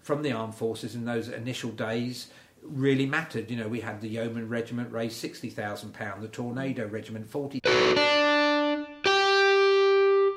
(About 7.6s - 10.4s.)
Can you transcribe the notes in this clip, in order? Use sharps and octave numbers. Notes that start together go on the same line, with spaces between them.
F#4 A4 B4
D4
G4 G5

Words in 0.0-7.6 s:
from the armed forces in those initial days really mattered. You know, we had the Yeoman Regiment raise sixty thousand pound, the Tornado Regiment forty